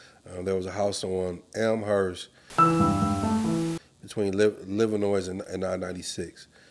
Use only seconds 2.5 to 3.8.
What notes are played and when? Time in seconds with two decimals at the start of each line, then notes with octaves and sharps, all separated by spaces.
2.58 E3 E6
2.80 G2
3.02 G2
3.23 A3
3.44 E3